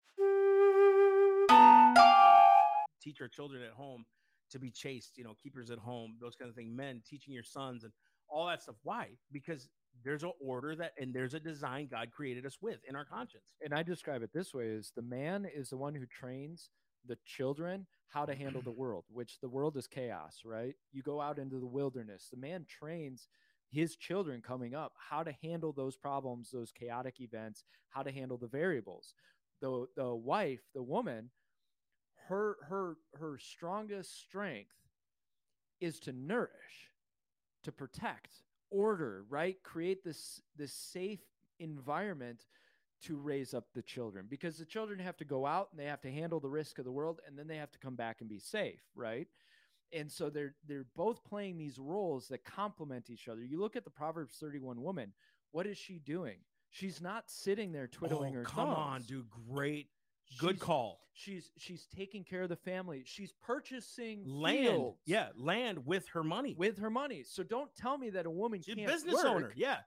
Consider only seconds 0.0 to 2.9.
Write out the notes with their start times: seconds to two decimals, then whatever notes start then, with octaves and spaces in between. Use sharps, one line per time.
0.18 G4
1.49 B3 A5 A#5
1.96 F5 G5 G#5 D6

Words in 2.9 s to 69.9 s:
teach our children at home to be chaste, you know, keepers at home, those kind of things, men teaching your sons and all that stuff. Why? Because there's an order that and there's a design God created us with in our conscience. and I describe it this way is the man is the one who trains the children how to handle the world, which the world is chaos, right? You go out into the wilderness. The man trains his children coming up how to handle those problems, those chaotic events, how to handle the variables. The the wife, the woman, her her her strongest strength is to nourish, to protect, order, right? Create this this safe environment to raise up the children because the children have to go out and they have to handle the risk of the world and then they have to come back and be safe, right? And so they're they're both playing these roles that complement each other. You look at the Proverbs 31 woman, what is she doing? She's not sitting there twiddling Oh, her come on, thumbs. dude. Great. Good She's- call. She's she's taking care of the family. She's purchasing Land. fields Yeah, land with her money. with her money. So don't tell me that a woman She's can't business work. owner. Yeah.